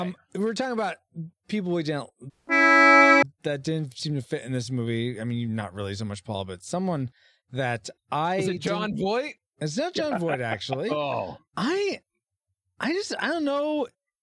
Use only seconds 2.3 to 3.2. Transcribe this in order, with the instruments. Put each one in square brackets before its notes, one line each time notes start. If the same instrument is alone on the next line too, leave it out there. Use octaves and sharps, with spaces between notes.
[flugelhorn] C#4 [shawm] E4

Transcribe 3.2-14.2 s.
that didn't seem to fit in this movie. I mean, you not really so much Paul, but someone that I Is it Jon Voight? It's not Jon Voight actually. Oh, I, I just I don't know.